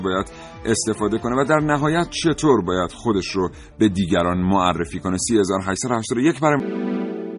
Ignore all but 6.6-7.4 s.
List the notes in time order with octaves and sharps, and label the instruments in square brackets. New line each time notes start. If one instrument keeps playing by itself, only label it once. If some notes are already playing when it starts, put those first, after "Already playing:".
Already playing: [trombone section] F#3 A3 E4 G4 [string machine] G3 B3